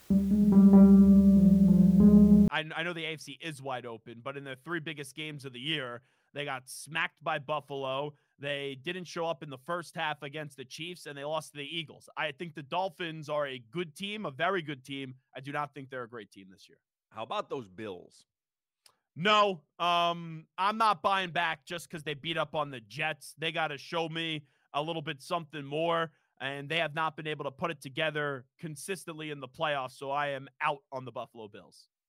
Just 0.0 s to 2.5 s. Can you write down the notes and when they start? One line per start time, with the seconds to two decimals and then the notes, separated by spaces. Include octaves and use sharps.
0.10 D2 G3
0.31 G#3
0.42 F3
0.52 G3
0.73 D2 G3
1.05 D2
1.37 F3
1.68 F3
2.00 D2 G#3
2.32 F3